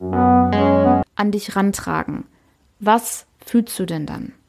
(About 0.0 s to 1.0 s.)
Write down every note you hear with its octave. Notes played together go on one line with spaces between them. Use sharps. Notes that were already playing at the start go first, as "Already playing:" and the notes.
Already playing: F#2
F#2 B3
G#3 C#4
B3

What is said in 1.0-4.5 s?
an dich rantragen, was fühlst du denn dann?